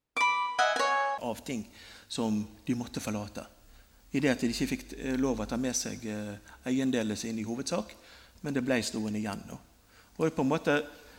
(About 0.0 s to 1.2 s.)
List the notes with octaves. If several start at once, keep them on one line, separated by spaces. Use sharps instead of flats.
B5 D6
D#5 E5 F#5 G#5
C#5 G#5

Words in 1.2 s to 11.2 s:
av ting som de måtte forlate i det at de ikke fikk eh, lov å ta med seg eiendelene sine i hovedsak, men det ble stående igjen. Da. Og på en måte,